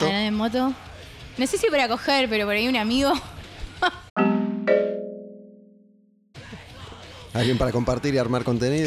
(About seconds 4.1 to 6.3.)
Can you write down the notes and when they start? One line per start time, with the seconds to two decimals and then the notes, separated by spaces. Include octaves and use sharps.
4.17 F#3 G#3 B3 C4 G4
4.67 F4 G#4 C5 D5 D#5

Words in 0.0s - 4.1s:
a andar en moto. No sé si para coger, pero por ahí un amigo.